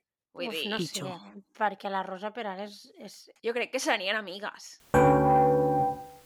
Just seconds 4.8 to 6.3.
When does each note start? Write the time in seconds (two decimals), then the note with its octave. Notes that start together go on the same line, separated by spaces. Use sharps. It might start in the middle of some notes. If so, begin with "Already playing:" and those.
4.94 D2 C#4 B4 G5